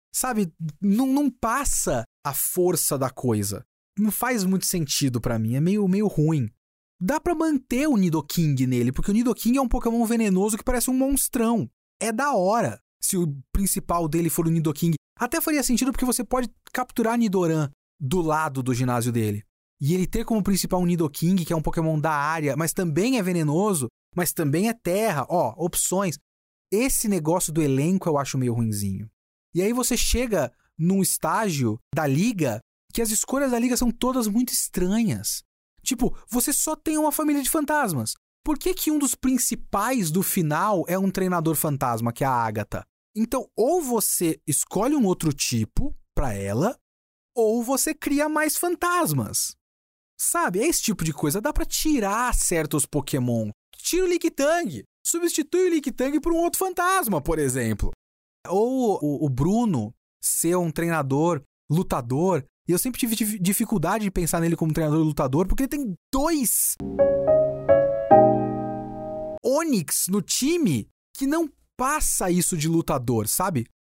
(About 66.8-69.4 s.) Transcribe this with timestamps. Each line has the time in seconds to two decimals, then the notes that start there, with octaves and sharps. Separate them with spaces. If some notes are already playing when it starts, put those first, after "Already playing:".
Already playing: C#2 C#3 G3 A#3 C#4
66.99 C#5
67.27 D#5
67.69 C#5 E5
68.11 B2 G#3 D#4 D#5 G5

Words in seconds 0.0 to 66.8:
Sabe? Não, não passa a força da coisa. Não faz muito sentido para mim. É meio, meio ruim. Dá para manter o Nidoking nele, porque o Nidoking é um Pokémon venenoso que parece um monstrão. É da hora se o principal dele for o Nidoking. Até faria sentido porque você pode capturar Nidoran do lado do ginásio dele. E ele ter como principal um Nidoking, que é um Pokémon da área, mas também é venenoso, mas também é terra. Ó, opções. Esse negócio do elenco eu acho meio ruinzinho. E aí você chega num estágio da liga que as escolhas da liga são todas muito estranhas. Tipo, você só tem uma família de fantasmas. Por que, que um dos principais do final é um treinador fantasma, que é a Agatha? Então, ou você escolhe um outro tipo para ela, ou você cria mais fantasmas. Sabe, é esse tipo de coisa. Dá para tirar certos Pokémon. Tira o Lickitung. Substitui o Lickitung por um outro fantasma, por exemplo. Ou o, o Bruno ser um treinador lutador. E eu sempre tive dificuldade de pensar nele como treinador lutador, porque ele tem dois